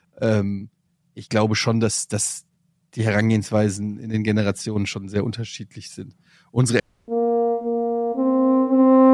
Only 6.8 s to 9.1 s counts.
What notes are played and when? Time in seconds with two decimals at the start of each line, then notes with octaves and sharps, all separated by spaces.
7.09 A#3
7.63 A#3
8.15 C4
8.69 C4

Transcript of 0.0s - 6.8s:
ähm, ich glaube schon, dass, dass die Herangehensweisen in den Generationen schon sehr unterschiedlich sind. Unsere